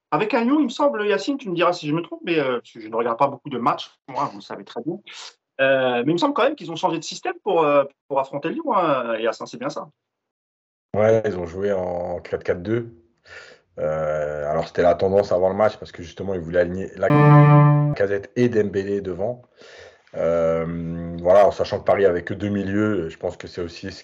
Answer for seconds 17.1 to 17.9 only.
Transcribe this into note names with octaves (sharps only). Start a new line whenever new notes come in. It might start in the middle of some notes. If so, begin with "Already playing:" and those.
Already playing: D3